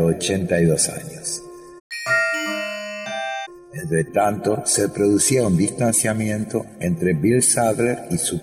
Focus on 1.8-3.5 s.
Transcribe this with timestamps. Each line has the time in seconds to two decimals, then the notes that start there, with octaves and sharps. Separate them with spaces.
1.91 A#6 D7 D#7
2.06 E5 D6 F6 A#6 C7
2.33 D#4 C7 D7 F#7
2.46 G#3 D6
3.06 E5 G5 G6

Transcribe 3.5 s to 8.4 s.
Entre tanto, se producía un distanciamiento entre Bill Sadler y su